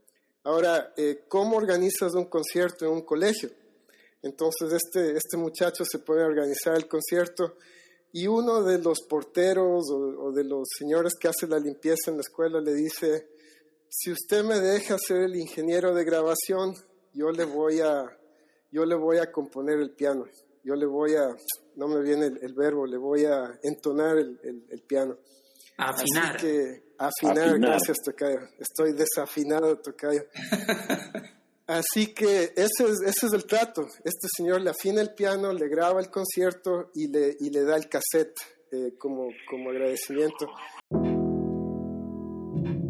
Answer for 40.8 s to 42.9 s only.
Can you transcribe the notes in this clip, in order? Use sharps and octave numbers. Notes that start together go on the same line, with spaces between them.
E2 B2 G#3 B3 E4
G1 F2 C#3 E3